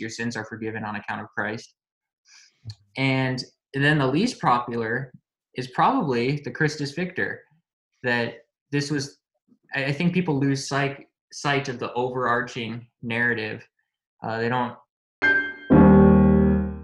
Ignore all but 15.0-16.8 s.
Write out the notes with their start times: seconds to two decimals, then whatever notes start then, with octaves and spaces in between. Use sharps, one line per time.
15.22 G6 C7
15.70 D#2 G3 C4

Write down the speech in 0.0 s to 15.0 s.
your sins are forgiven on account of christ and then the least popular is probably the Christus Victor. That this was, I think people lose sight sight of the overarching narrative. Uh, they don't